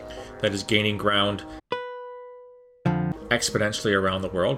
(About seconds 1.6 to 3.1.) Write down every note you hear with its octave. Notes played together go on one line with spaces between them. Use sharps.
B4
F2 D3 F3